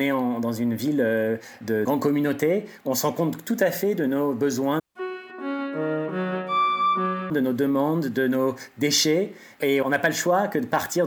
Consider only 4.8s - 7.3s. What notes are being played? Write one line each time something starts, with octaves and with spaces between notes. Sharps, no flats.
F#4
C#4
D#3
F#3
D6
F#3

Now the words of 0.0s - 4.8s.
est dans une ville euh, de grande communauté, on se rend compte tout à fait de nos besoins,